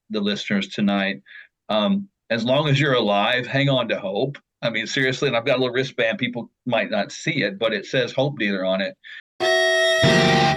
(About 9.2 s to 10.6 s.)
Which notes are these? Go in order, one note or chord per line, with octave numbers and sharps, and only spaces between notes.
F#4 E5 A#6
D2 F3 F#3 A#3 G4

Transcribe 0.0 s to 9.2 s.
the listeners tonight, um, as long as you're alive, hang on to hope I mean, seriously, and I've got a little wristband. People might not see it, but it says Hope Dealer on it.